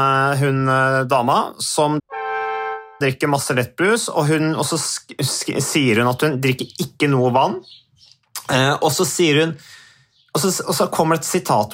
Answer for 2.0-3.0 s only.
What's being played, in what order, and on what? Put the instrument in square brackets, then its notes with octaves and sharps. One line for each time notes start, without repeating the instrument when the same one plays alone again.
[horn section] A4 C5 G5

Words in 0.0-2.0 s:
eh, hun dama som